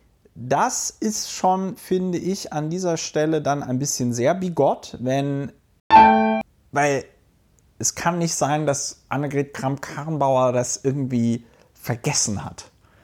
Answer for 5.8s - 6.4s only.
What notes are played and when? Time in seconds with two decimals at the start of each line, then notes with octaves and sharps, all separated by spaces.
5.91 A5
5.95 A3 G5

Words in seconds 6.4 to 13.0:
weil es kann nicht sein, dass Annegret Kramp-Karrenbauer das irgendwie vergessen hat,